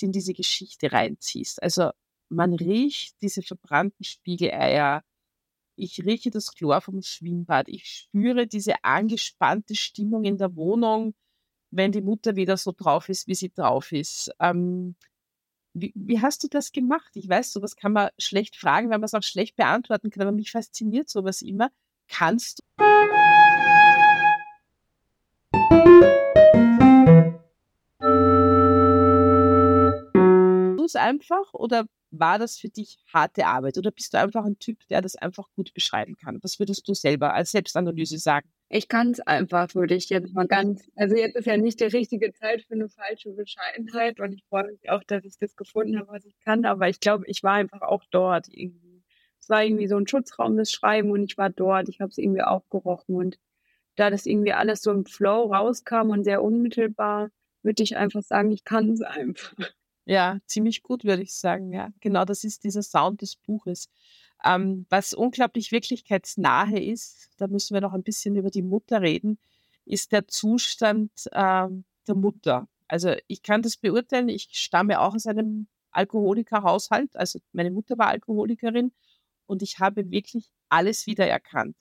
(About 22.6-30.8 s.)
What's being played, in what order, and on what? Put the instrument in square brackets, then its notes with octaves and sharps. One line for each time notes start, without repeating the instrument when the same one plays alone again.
[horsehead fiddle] G#4
G#5
G#5
[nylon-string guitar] A5
E4
F4
C#5
D#5
A#3
C4
E3
[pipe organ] F#2 C4 A4 D5 E6
[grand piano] F#3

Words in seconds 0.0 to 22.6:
in diese Geschichte reinziehst. Also man riecht diese verbrannten Spiegeleier. Ich rieche das Chlor vom Schwimmbad. Ich spüre diese angespannte Stimmung in der Wohnung, wenn die Mutter wieder so drauf ist, wie sie drauf ist. Ähm, wie, wie, hast du das gemacht? Ich weiß, sowas kann man schlecht fragen, weil man es auch schlecht beantworten kann, aber mich fasziniert sowas immer. Kannst